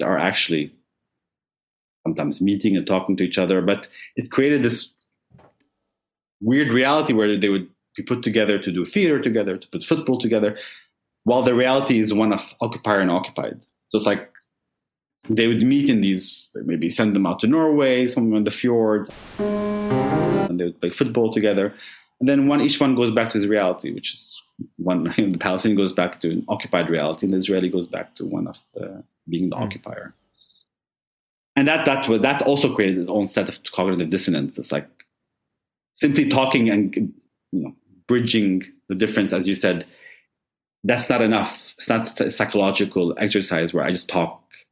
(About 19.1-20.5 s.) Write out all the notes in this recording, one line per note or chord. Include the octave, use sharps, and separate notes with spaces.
G#3
C3
C#3
D#3
F3
G3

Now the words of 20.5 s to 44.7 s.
and they would play football together. And then one, each one goes back to his reality, which is one, the Palestinian goes back to an occupied reality, and the Israeli goes back to one of uh, being the mm. occupier and that that that also created its own set of cognitive dissonance. It's like simply talking and you know bridging the difference, as you said. That's not enough. It's not a psychological exercise where I just talk